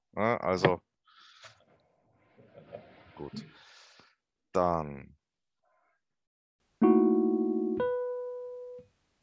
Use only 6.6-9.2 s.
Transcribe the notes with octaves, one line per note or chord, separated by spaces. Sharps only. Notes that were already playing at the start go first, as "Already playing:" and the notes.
A3 A#3 D#4 E4 F#4
B4